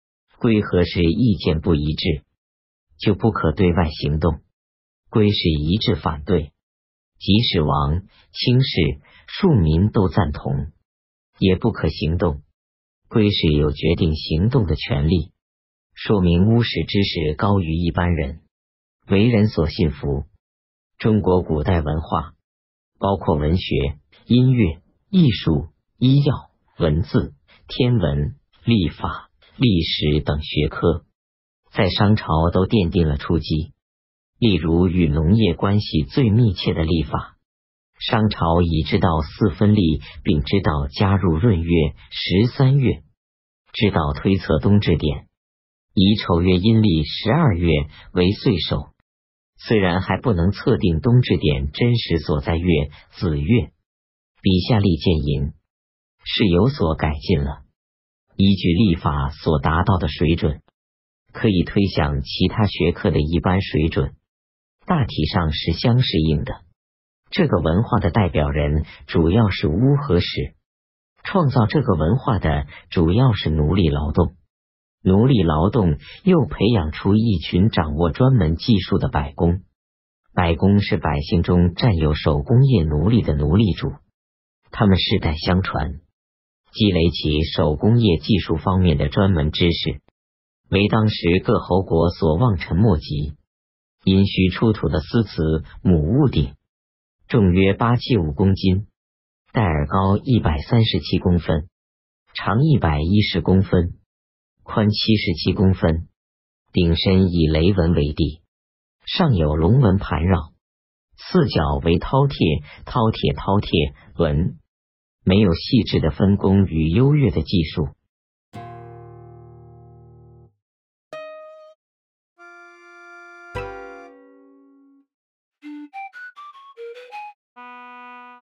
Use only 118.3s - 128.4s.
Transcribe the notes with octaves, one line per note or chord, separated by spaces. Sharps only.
D#2 A#2 F4
D#5
F4 F5 D6
G1 C#4 G4 B4 B5 E6
D4
G5
F#6
D6
C#6
A#4
B4
G#5
B3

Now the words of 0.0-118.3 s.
归和是意见不一致，就不可对外行动。归是一致反对，即使王、卿士、庶民都赞同，也不可行动。归是有决定行动的权利，说明巫史知识高于一般人。为人所信服。中国古代文化包括文学、音乐、艺术、医药、文字、天文、历法、历史等学科，在商朝都奠定了初基。例如，与农业关系最密切的历法，商朝已知道四分历，并知道加入闰月、十三月，知道推测冬至点，以丑月阴历十二月为岁首。虽然还不能测定冬至点真实所在月子月，笔下历见寅是有所改进了。依据历法所达到的水准，可以推想其他学科的一般水准，大体上是相适应的。这个文化的代表人主要是巫和史，创造这个文化的主要是奴隶劳动。奴隶劳动又培养出一群掌握专门技术的百工。百工是百姓中占有手工业奴隶的奴隶主，他们世代相传，积累起手工业技术方面的专门知识，为当时各侯国所望尘莫及。殷墟出土的丝瓷母物鼎，重约八七五公斤，戴耳高一百三十七公分，长一百一十公分，宽七十七公分，顶身以雷纹为地，上有龙纹盘绕，四角为饕餮、饕餮、饕餮纹，没有细致的分工与优越的技术，